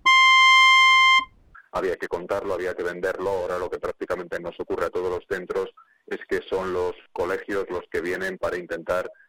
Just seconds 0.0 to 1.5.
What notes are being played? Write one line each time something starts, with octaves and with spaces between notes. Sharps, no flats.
C6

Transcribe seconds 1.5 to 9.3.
había que contarlo, había que venderlo, ahora lo que prácticamente nos ocurre a todos los centros es que son los colegios los que vienen para intentar